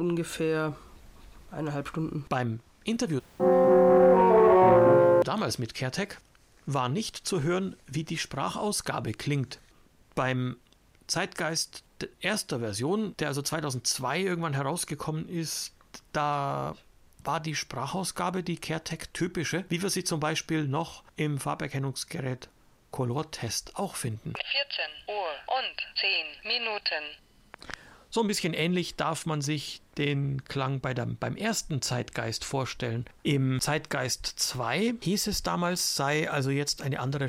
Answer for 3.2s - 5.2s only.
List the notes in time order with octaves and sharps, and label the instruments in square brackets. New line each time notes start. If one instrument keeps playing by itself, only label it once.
[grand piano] F#3 [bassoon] C4
[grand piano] F#3
F#3
[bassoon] C4
[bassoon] A#3 [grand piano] F#4
[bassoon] A3
[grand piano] F#4
[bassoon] F#3
[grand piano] A#2
[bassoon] F3
[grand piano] C#3